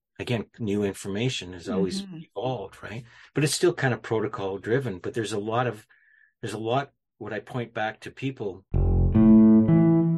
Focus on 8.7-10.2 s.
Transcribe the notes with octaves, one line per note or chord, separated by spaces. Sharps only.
F1
A2
E3